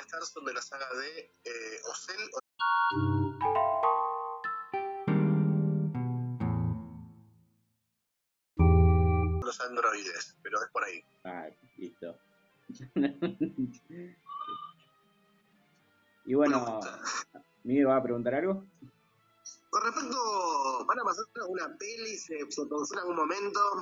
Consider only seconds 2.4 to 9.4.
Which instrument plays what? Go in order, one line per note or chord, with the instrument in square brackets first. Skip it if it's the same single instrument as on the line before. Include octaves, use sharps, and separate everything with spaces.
[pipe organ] A#5 C#6 F6 F#6
G2 C3 D#4
[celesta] A4 G5 G#5 B5
E5 F5 G5 B5 C6
A#4 G5 A5 C6 C#6 D#6
E6 A6
[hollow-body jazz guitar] G4
D#3 G3 G#3 A#3 C4 D4
B2
E2 A2
[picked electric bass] E2 [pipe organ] G#2 G4 G5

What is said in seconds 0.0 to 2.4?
a estar son de la saga de eh, Ocel o